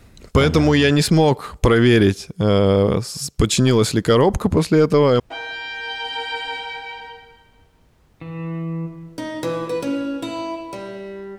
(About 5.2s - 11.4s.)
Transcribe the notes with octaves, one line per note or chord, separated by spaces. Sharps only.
A#4 G5
E3
D#4
E3
B4
C#4
E4
G3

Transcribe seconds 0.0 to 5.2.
Поэтому я не смог проверить, э, починилась ли коробка после этого.